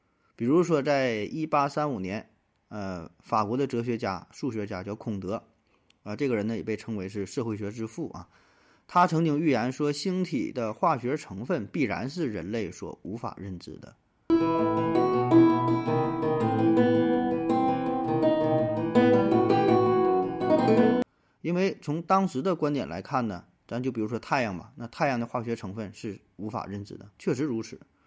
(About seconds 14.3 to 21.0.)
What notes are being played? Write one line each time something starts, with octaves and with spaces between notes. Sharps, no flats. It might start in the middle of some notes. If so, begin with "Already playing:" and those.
Already playing: E4
E3
A2
E3
E2 F#4
B2
E2 E4
B2
E2 E4
C3 D#3
E2
C3 D#3
A2 C4
E3
A2 B3
E3
G2
E3
G2 C4
E3
E2
C3 D#3
E2 D#4
C3 D#3
A2
E3
A2 B3
E3 G3
A2 F#4
E3 G4
A2 F#4
E3
F#2
E3
F#2 F#4
D#4
E3 C4
A3
F#2 B3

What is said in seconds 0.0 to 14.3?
比如说，在一八三五年，呃，法国的哲学家、数学家叫孔德，啊，这个人呢也被称为是社会学之父啊。他曾经预言说，星体的化学成分必然是人类所无法认知的，